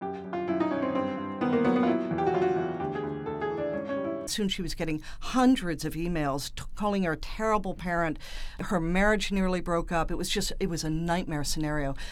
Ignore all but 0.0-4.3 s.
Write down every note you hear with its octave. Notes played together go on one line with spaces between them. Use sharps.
F#2 G4
F#2
F4
F#2 E4
D#4
F#2 C#4
C4
G2 C4
G2
D#3 B3
A#3
F#3 B3
B3
F4
F#3 E4
E2
G4
F#4
F#3 F4
F#4
E2
D2 G4
G#4
D2
D2 A4
G#4
E3
D4
G#2 C#4
C#4
G3
E4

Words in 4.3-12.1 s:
soon she was getting hundreds of emails t- calling her a terrible parent. Her marriage nearly broke up. It was just, it was a nightmare scenario.